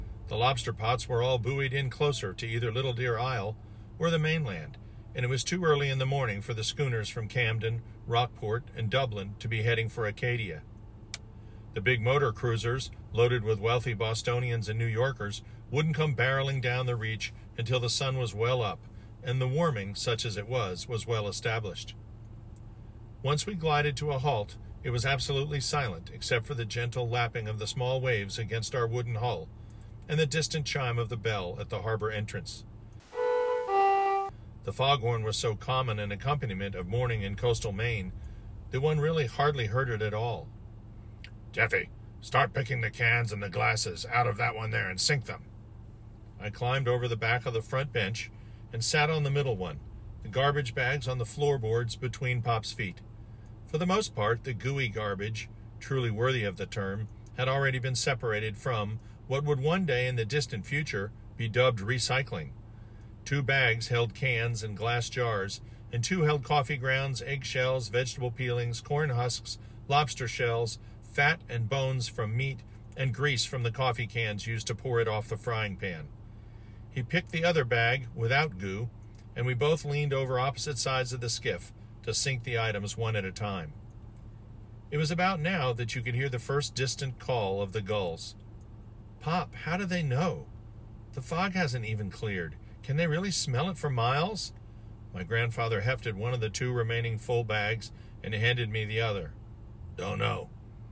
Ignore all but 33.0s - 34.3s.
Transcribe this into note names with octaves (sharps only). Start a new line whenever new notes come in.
A4 B4
G4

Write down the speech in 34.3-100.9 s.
The foghorn was so common an accompaniment of morning in coastal Maine that one really hardly heard it at all. Jeffy, start picking the cans and the glasses out of that one there and sink them. I climbed over the back of the front bench and sat on the middle one, the garbage bags on the floorboards between Pop's feet. For the most part, the gooey garbage, truly worthy of the term, had already been separated from what would one day in the distant future be dubbed recycling. Two bags held cans and glass jars, and two held coffee grounds, eggshells, vegetable peelings, corn husks, lobster shells, fat and bones from meat, and grease from the coffee cans used to pour it off the frying pan. He picked the other bag without goo, and we both leaned over opposite sides of the skiff to sink the items one at a time. It was about now that you could hear the first distant call of the gulls. Pop, how do they know? The fog hasn't even cleared. Can they really smell it for miles? My grandfather hefted one of the two remaining full bags and handed me the other. Don't know.